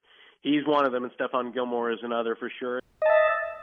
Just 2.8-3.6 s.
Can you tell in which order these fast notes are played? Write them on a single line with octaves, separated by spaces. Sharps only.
D#5 A5 E5